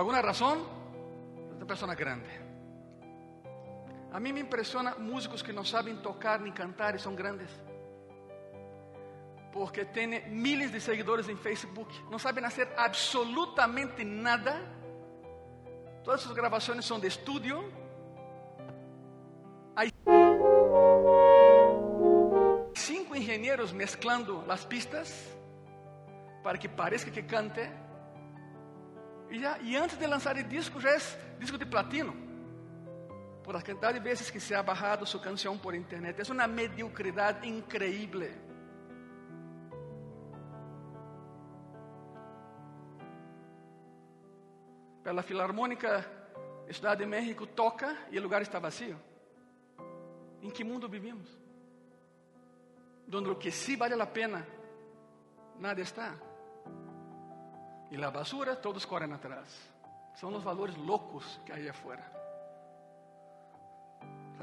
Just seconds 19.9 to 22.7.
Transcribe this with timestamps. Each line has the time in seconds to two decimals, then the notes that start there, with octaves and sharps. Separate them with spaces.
20.07 G2 G3 F4 G#4
20.39 G#4 C5
20.70 A#4 C#5
21.03 A#4 C#5
21.35 A#2 G#3
21.98 F4 G#4
22.30 G4 A#4